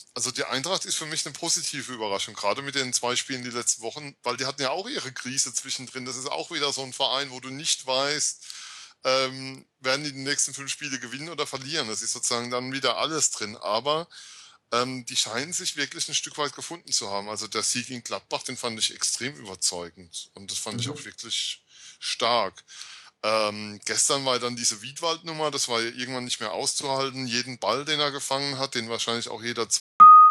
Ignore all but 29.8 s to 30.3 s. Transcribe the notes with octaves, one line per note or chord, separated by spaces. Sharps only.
D#6